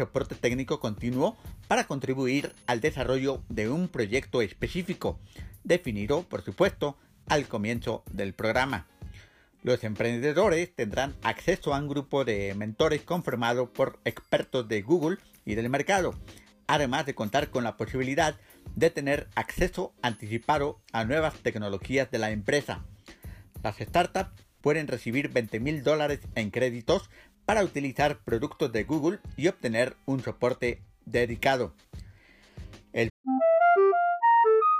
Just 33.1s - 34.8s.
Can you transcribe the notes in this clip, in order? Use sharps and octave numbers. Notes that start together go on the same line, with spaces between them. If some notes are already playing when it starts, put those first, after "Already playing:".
C4
E5
F5
G4
F5
A#5
A4
D#6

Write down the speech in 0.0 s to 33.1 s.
soporte técnico continuo para contribuir al desarrollo de un proyecto específico, definido, por supuesto, al comienzo del programa. Los emprendedores tendrán acceso a un grupo de mentores conformado por expertos de Google y del mercado, además de contar con la posibilidad de tener acceso anticipado a nuevas tecnologías de la empresa. Las startups pueden recibir 20 mil dólares en créditos para utilizar productos de Google y obtener un soporte dedicado. El